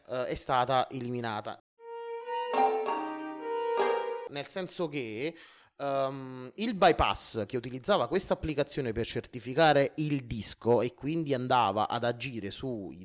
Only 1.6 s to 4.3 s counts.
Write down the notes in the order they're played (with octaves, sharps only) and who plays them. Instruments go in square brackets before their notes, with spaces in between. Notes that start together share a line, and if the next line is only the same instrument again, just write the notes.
[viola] A#4
B4 A#5
[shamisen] C4 F4 G5 [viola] A4
[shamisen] C#3 A#5 [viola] D#4 G4
[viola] A#4 B4
[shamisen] G4 G#4 C5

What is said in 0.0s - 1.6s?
uh, è stata eliminata,